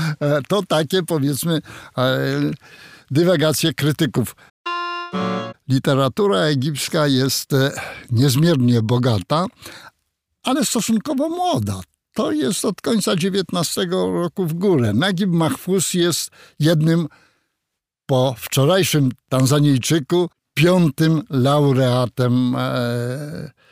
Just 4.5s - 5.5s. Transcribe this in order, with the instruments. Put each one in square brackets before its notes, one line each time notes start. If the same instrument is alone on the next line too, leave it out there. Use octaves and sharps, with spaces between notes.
[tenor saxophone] F4
[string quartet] A#2 C#5 F5 [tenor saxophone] D3 [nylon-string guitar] F#3